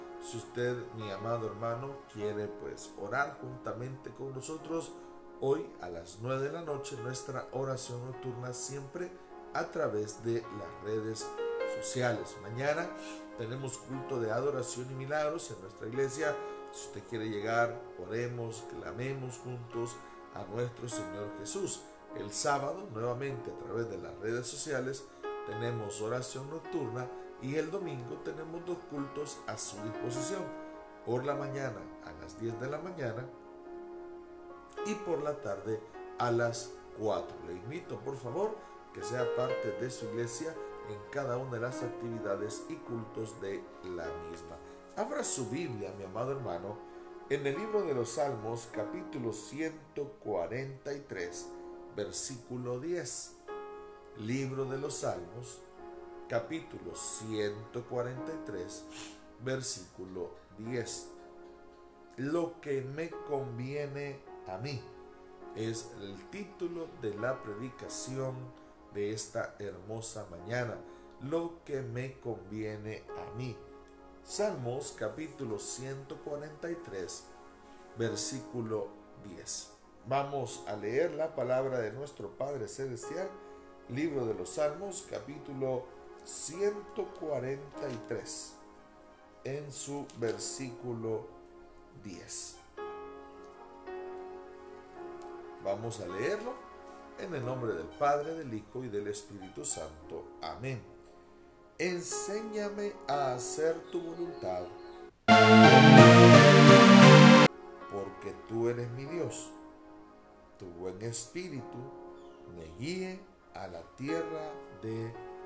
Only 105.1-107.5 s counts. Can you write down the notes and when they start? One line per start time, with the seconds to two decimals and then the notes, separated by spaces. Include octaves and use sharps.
105.28 A2 A3 F5
105.63 C3 D#3 A3 G5
105.97 A#2 F3 A#3 D#5
106.33 D3 G3 A#3 D5
106.67 C3 G3 A#3 D5
107.02 D3 G3 A#3 C5